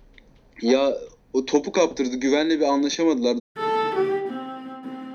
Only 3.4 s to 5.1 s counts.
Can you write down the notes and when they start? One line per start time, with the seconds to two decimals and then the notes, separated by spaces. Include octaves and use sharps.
3.58 A4
3.96 G4
4.29 C4
4.84 C4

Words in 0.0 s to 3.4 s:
Ya o topu kaptırdı. Güvenle bir anlaşamadılar.